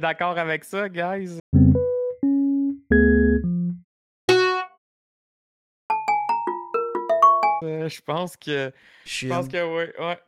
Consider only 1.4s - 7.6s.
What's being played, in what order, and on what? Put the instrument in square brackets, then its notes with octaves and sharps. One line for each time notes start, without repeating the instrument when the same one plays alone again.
[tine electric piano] F2 C#3 G3 B3 C4
B4
C#4
D2 A3 B3 G#4 G#6
F3
[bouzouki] F#4
[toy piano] A5
G#5
A#5
F4
A#4
F4
E5
C#6
G#5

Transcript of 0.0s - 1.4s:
d'accord avec ça, guys?